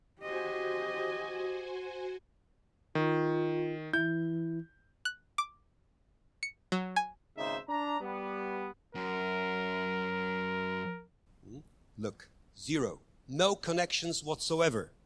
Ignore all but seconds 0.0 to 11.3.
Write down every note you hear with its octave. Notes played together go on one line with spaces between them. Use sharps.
F#4 G4 C5 D#5 G#5
D#3 F4
E3 E4 G6
F#6
D6
C#7
F#3
G#5
G#1 C#3 D#4 C5 E5
D4 A#5
G3 B3
F#2 A#4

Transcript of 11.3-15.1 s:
Hmm? Look, zero. No connections whatsoever.